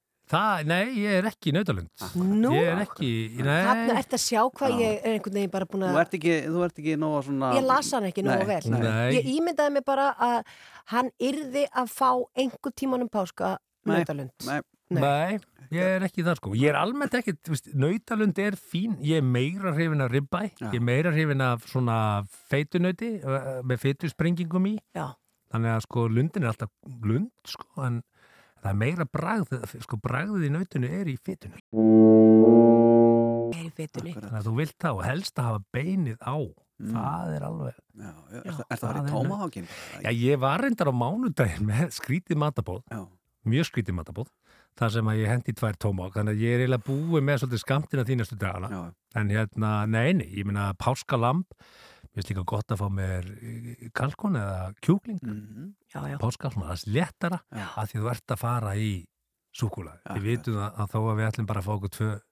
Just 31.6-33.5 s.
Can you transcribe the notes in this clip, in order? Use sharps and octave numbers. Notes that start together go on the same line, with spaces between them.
A2
A#2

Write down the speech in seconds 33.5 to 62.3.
Er í feitunni. Þannig að þú vilt það og helst að hafa beinið á. Það er alveg... Já, já, er, það, er það verið tómahákin? Já, ég var reyndar á mánudaginn með skrítið matabóð, Já. mjög skrítið matabóð, þar sem að ég hendi tvær tómák, þannig að ég er eiginlega búið með svolítið skamtina þínastu dagana. En hérna, neini, ég meina páskalamb, mér finnst líka gott að fá mér eh, kalkun eða kjúkling, Mhm. já, já. páskal, svona aðeins léttara, að því þú ert að fara í súkulag. Við vitum að, að þó að við ætlum bara að fá okkur tvö